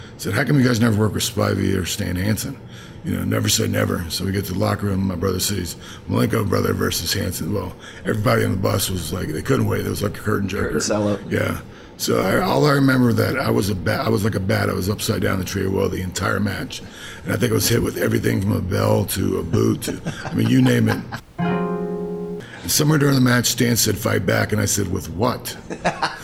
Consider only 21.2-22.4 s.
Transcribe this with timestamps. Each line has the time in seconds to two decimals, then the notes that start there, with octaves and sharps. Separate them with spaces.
21.38 F3
21.42 G#4
21.45 F4
21.48 F#3
21.51 C4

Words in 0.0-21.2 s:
said, "How come you guys never work with Spivey or Stan Hansen?" You know, never say never. So we get to the locker room. My brother says, Malenko brother versus Hansen. Well, everybody on the bus was like, they couldn't wait. It was like a curtain jerker. Curtain sellout. Yeah. So I, all I remember that I was a bat. I was like a bat. I was upside down the tree of woe the entire match, and I think I was hit with everything from a bell to a boot. To, I mean, you name it.